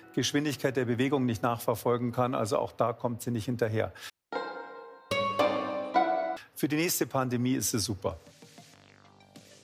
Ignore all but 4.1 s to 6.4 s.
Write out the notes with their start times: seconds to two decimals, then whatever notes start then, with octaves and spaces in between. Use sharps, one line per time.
4.32 A#4 C5
5.11 C#5
5.39 C4 D#4 C5 D5
5.94 E4 F#5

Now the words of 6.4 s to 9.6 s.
Für die nächste Pandemie ist sie super